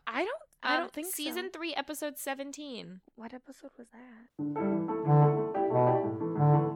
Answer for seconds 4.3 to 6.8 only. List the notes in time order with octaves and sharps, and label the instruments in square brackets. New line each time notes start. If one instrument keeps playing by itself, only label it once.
[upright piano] D3
G3 E4 A4
E3
A3 E4 A4
[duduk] D3 [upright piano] E3
[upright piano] A3 E4 A4
A3
E4 G4 D5
[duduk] B2 [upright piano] A3
[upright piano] E4 G4 D5
A2
E3 A3
[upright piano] A2 [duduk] D3
[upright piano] E3 A3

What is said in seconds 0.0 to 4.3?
I don't I Um, don't think season so. three, episode seventeen. What episode was that?